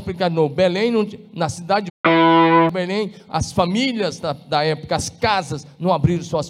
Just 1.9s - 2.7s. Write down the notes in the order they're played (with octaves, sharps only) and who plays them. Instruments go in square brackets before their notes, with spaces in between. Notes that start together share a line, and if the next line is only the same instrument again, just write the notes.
[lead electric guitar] E3